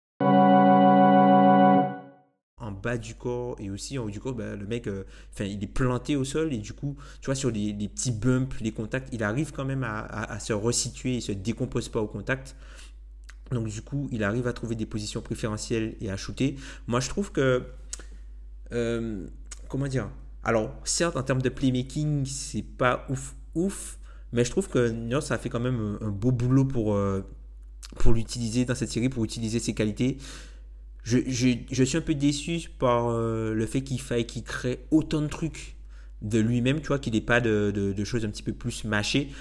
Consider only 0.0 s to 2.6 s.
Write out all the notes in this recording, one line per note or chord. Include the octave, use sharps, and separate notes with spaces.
C#3 G3 C#4 B4 F#5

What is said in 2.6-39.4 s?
en bas du corps et aussi en haut du corps. Bah, le mec euh, enfin il est planté au sol et du coup tu vois sur les, petits bumps les contacts il arrive quand même à, se resituer il se décompose pas au contact. Donc du coup il arrive à trouver des positions préférentielles et à shooter. Moi je trouve que euh, comment dire? Alors certes en termes de playmaking c'est pas ouf ouf mais je trouve que Nurse a fait quand même un, un beau boulot pour euh, pour l'utiliser dans cette série, pour utiliser ses qualités. Je, je, je suis un peu déçu par euh, le fait qu'il faille qu'il crée autant de trucs de lui-même, tu vois, qu'il n'ait pas de, de, choses un petit peu plus mâchées.